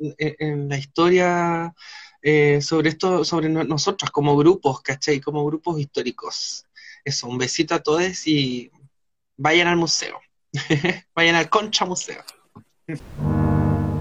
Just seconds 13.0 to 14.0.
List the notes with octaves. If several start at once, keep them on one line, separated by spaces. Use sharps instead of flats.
G1 D#2